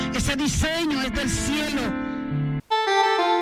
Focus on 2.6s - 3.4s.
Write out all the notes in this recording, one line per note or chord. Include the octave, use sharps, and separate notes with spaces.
A4
G4
A4
F4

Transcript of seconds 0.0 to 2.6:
ese diseño es del cielo.